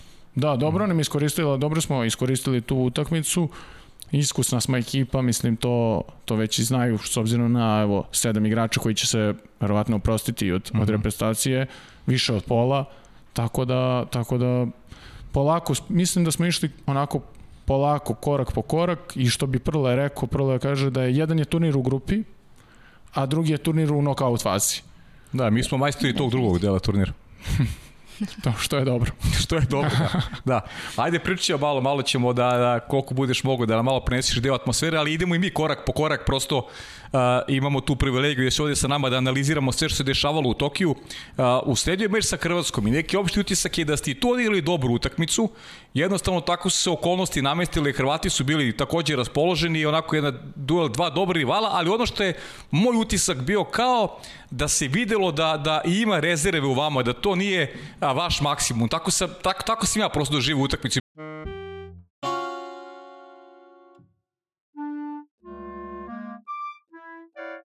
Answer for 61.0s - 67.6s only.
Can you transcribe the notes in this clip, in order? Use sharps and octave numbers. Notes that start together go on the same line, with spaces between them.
D#3
F2 G4
C#4 F4 F#4 F5 C#6
D4
C#2 G3 A3 F4
G#3 A#3
D6
E4
E4 C#5 D5 F5 F#5